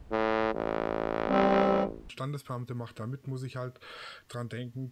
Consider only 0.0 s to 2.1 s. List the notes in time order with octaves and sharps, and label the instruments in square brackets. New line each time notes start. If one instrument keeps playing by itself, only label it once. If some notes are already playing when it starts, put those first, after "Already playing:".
[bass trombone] A2
A1
[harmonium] G3 C4